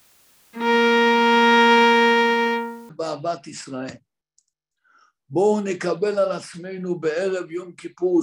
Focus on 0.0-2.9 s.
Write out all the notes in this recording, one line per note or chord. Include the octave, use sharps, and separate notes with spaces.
A#3 A#4